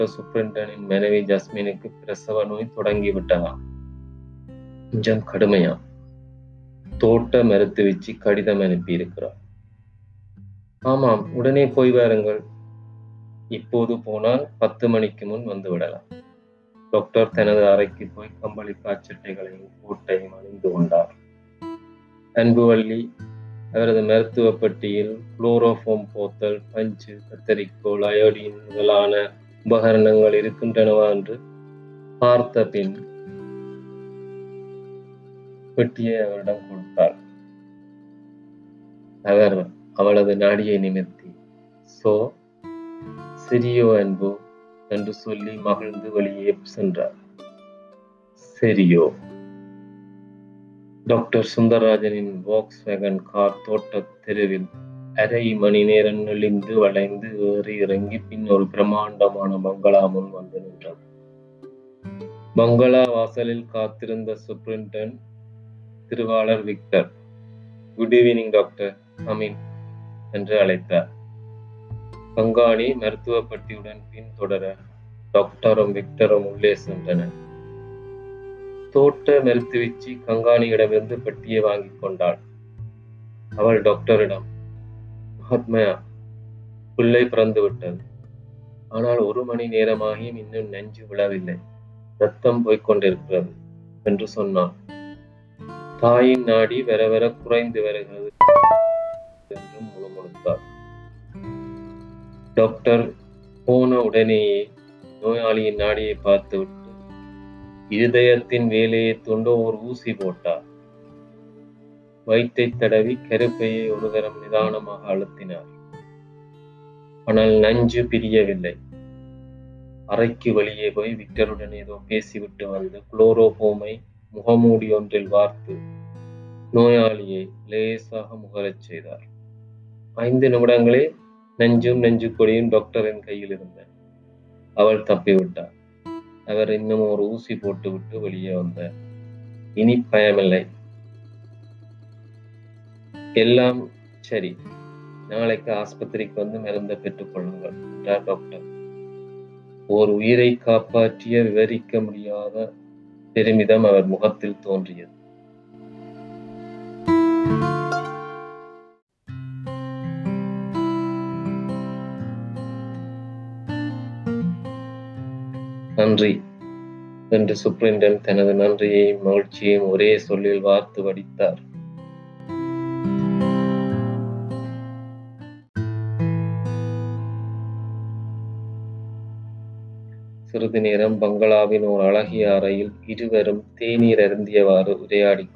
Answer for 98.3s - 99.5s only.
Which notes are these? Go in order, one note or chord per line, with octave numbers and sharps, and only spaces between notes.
B5
D5
C#6
A5
E5